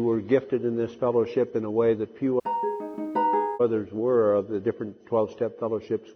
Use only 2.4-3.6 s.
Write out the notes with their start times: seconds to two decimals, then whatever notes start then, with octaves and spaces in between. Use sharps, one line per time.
2.45 B4 A#5
2.63 G#4
2.80 D#4
2.98 D#4
3.15 B4 A#5
3.33 G#4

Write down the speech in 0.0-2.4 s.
were gifted in this fellowship in a way that few